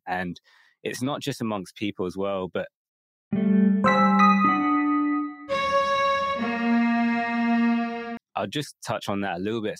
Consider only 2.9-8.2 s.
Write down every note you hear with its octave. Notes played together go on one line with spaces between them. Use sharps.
G3 A3
G3 C5 F#5 G#5 E6 B6
D#6 B6
D4 F#5
C#5
A#3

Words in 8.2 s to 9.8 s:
I'll just touch on that a little bit.